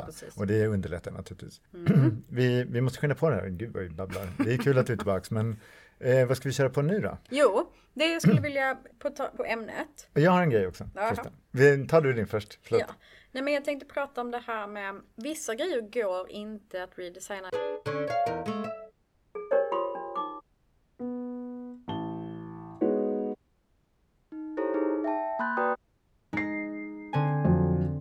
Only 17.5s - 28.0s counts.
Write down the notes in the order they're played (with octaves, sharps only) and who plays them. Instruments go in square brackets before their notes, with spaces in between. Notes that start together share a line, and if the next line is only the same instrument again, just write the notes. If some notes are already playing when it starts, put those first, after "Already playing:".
[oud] D4 G#4 B4
D3 C#4
C#5 F5
E2 D#4 A#4
G#3 A3
E5
[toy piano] G#4
D4 G4 A#4 C5 C#5 D#5
F4 G4 B5 C6 D#6
D4
D#4 D6
[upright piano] B3
A1 A5 G7
G#3 B3 D#4 F#4 B4 C#5
[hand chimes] D#4
E4 G4 A4 C5 C#5 A#5
D#4 G#4
E5 G5 A5
A#3 B5 C6 F#6 G6 A6
F#4 B4 D5 G5 A#5 D#6
[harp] G#3 A#6 [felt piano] D#4 C7
[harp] D3 C4 G#5
[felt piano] F2 F#3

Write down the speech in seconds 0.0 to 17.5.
Mm. Ja. Mm. och det underlättar naturligtvis. vi, vi måste skynda på det här. Gud vad vi babblar. Det är kul att du är tillbaka. Men eh, vad ska vi köra på nu då? Jo, det jag skulle vilja på, ta, på ämnet. Jag har en grej också. Vi, tar du din först? Förlåt. Ja. Nej, men jag tänkte prata om det här med vissa grejer går inte att redesigna